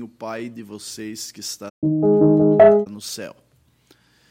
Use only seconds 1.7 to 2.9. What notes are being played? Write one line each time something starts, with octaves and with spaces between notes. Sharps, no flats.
D#3
G#3
D#3
G#3
G#3 E5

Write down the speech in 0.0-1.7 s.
o Pai de vocês que está